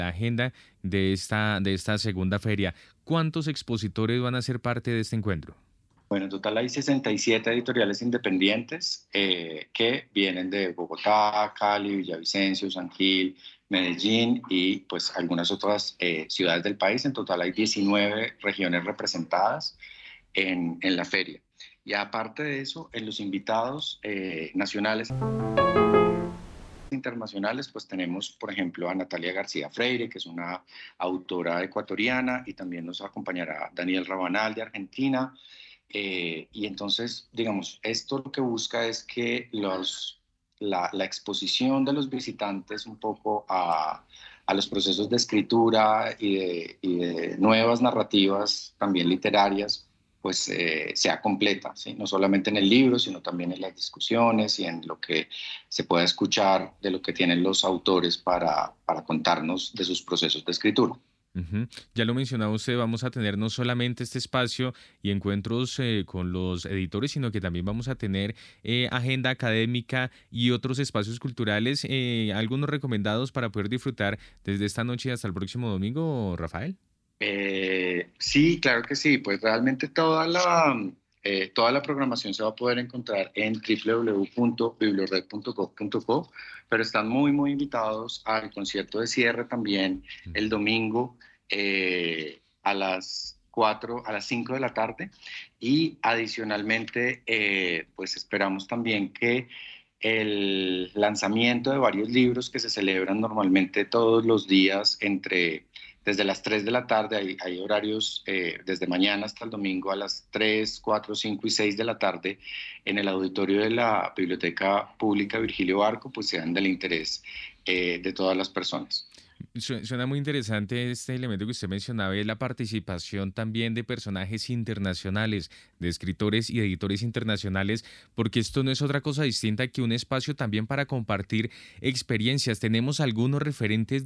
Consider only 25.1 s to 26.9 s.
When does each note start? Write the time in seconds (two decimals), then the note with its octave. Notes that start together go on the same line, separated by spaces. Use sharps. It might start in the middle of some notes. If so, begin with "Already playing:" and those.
Already playing: C3
25.21 A3
25.40 A2
25.57 F3 C#5
25.76 A2 G#4
25.93 F3 G#4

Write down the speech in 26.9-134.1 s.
e internacionales, pues tenemos, por ejemplo, a Natalia García Freire, que es una autora ecuatoriana, y también nos acompañará Daniel Rabanal de Argentina. Eh, y entonces, digamos, esto lo que busca es que los, la, la exposición de los visitantes un poco a, a los procesos de escritura y de, nuevas narrativas, también literarias, pues eh, sea completa, ¿sí? no solamente en el libro, sino también en las discusiones y en lo que se pueda escuchar de lo que tienen los autores para, para contarnos de sus procesos de escritura. Ya lo mencionaba usted, vamos a tener no solamente este espacio y encuentros eh, con los editores, sino que también vamos a tener eh, agenda académica y otros espacios culturales, eh, algunos recomendados para poder disfrutar desde esta noche hasta el próximo domingo, Rafael. sí, claro que sí, pues realmente toda la, toda la programación se va a poder encontrar en www.bibliored.gov.co, pero están muy, muy invitados al concierto de cierre también el domingo eh, a las 4, a las 5 de la tarde. Y adicionalmente eh, pues esperamos también que el lanzamiento de varios libros que se celebran normalmente todos los días entre desde las 3 de la tarde, hay, horarios eh, desde mañana hasta el domingo a las 3, 4, 5 y 6 de la tarde en el auditorio de la Biblioteca Pública Virgilio Barco, pues sean del interés de todas las personas. Suena muy interesante este elemento que usted mencionaba, es la participación también de personajes internacionales, de escritores y editores internacionales, porque esto no es otra cosa distinta que un espacio también para compartir experiencias. Tenemos algunos referentes